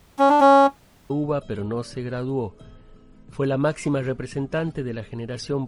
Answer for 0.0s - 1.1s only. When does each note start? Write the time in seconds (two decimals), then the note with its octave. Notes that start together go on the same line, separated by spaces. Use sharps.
0.19 C#4
0.29 D4
0.40 C#4